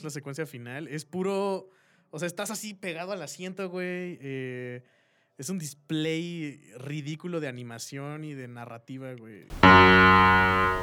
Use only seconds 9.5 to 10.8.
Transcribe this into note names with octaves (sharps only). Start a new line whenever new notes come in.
F#2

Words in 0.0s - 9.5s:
es la secuencia final. Es puro. O sea, estás así pegado al asiento, güey. eh, Es un display ridículo de animación y de narrativa, güey.